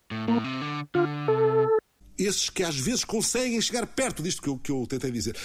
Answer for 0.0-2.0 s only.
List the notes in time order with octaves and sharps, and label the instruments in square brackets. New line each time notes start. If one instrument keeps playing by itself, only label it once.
[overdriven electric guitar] A2
[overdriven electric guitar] A2 [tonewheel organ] A#3
[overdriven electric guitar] C3
D3
[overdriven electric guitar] D3 [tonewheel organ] F4
[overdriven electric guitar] C3 [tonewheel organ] A4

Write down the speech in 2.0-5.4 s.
esses que às vezes conseguem chegar perto disto que eu, que eu tentei dizer.